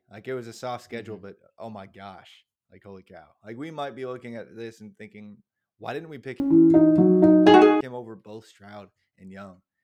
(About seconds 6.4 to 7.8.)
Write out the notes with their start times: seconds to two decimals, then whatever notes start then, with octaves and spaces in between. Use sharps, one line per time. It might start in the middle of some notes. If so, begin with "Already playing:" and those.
Already playing: C#4
6.50 E3
6.74 D#4
6.98 F#3
7.22 D#4
7.46 D#4 G#4
7.54 F#4
7.62 G#4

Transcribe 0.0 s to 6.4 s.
Like it was a soft schedule, mm-hmm. but oh my gosh, like holy cow! Like we might be looking at this and thinking, why didn't we pick